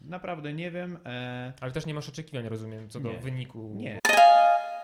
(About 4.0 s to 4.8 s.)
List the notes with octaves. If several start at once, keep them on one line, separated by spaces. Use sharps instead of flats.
D#5 F5 G#5 A5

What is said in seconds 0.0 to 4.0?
naprawdę nie wiem. E, Ale też nie masz oczekiwań, rozumiem, co do Nie. wyniku. Nie,